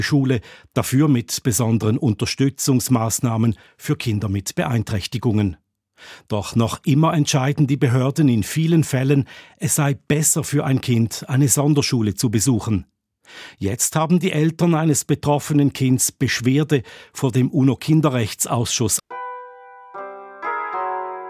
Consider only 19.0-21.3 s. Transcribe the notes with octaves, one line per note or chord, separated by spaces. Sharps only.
B4 G5
G3 C4
E4 G#4 A#4
F#3 C6